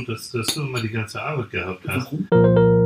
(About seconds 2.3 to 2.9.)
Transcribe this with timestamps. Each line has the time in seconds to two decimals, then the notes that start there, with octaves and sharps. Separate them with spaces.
2.32 C2 A#2 F3 A#4
2.44 C5
2.56 A#4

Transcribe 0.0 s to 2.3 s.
dass, dass du immer die ganze Arbeit gehabt hast. Warum